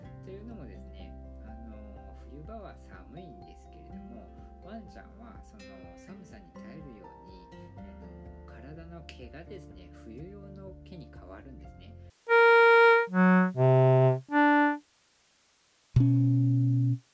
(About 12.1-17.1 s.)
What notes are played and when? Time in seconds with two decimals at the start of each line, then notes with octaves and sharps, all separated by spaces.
12.29 A#4
13.10 F#3
13.57 C3
14.31 D4
15.96 B2 C#4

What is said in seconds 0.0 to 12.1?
というのもですね冬場は寒いんですけれどもワンちゃんはその寒さに耐えるように、えの体の毛がですね冬用の毛に変わるんですね。